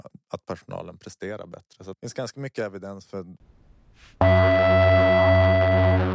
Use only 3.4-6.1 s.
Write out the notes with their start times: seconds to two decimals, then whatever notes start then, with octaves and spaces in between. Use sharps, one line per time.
4.21 F#2 E5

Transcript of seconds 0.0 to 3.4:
att personalen presterar bättre. Så det finns ganska mycket evidens för